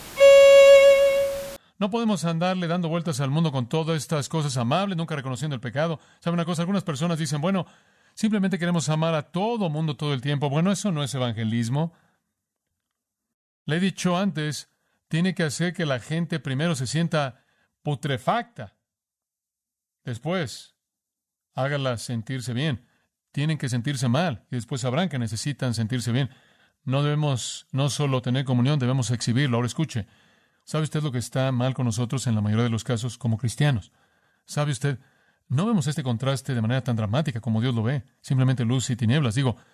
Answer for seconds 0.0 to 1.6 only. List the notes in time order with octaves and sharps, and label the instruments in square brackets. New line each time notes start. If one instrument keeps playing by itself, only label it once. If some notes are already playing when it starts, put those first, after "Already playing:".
[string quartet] C#5